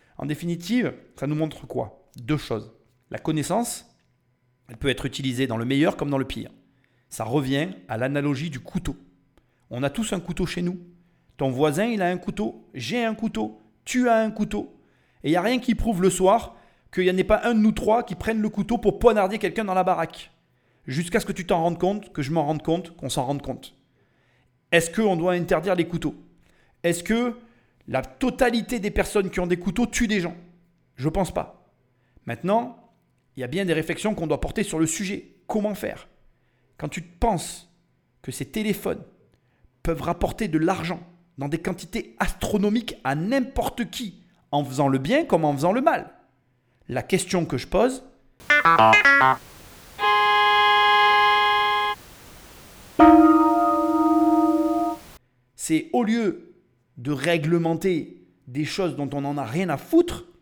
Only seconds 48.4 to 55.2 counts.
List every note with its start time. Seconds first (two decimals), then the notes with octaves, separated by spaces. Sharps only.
48.50 D4
48.65 E3
48.79 A2
48.93 G#4
49.05 C#4
49.21 C3
49.99 G#4 C6
52.99 D#4 E4 D5 F5 A#5 D#6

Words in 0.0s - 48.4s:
En définitive, ça nous montre quoi? Deux choses. La connaissance, elle peut être utilisée dans le meilleur comme dans le pire. Ça revient à l'analogie du couteau. On a tous un couteau chez nous. Ton voisin, il a un couteau, j'ai un couteau, tu as un couteau. Et il n'y a rien qui prouve le soir qu'il n'y en ait pas un de nous trois qui prenne le couteau pour poignarder quelqu'un dans la baraque. Jusqu'à ce que tu t'en rendes compte, que je m'en rende compte, qu'on s'en rende compte. Est-ce qu'on doit interdire les couteaux? Est-ce que la totalité des personnes qui ont des couteaux tuent des gens Je ne pense pas. Maintenant, il y a bien des réflexions qu'on doit porter sur le sujet. Comment faire? Quand tu penses que ces téléphones peuvent rapporter de l'argent dans des quantités astronomiques à n'importe qui, en faisant le bien comme en faisant le mal. La question que je pose,